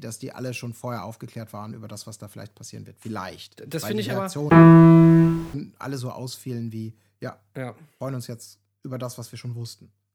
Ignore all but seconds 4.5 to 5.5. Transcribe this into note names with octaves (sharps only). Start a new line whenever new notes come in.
E3